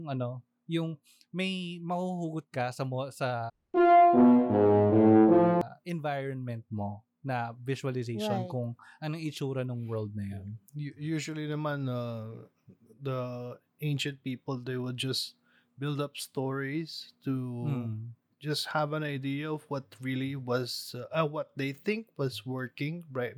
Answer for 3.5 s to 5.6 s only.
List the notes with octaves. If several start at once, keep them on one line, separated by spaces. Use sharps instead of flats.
F4
B2
G#2
A2
F3